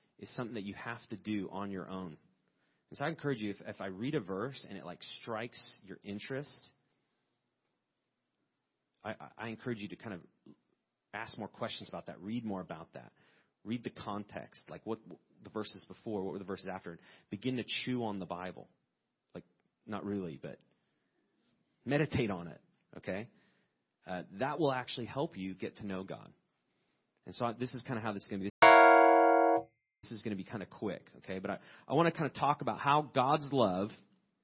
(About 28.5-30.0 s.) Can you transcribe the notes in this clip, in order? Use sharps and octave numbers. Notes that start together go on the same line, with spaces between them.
E4 A#4 C#5 F5 F#5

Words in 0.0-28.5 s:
is something that you have to do on your own. And so I encourage you, if, if I read a verse and it like strikes your interest, I, I encourage you to kind of ask more questions about that, read more about that, read the context, like what the verses before, what were the verses after, and begin to chew on the Bible. Like, not really, but meditate on it, okay? Uh, that will actually help you get to know God. And so I, this is kind of how this is going to be.